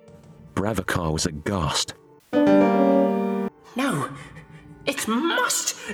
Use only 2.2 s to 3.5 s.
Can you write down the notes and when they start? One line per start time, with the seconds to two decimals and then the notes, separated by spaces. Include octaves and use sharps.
2.33 B3 D4
2.47 G3
2.61 A#3
2.75 C#4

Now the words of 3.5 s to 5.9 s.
No, it must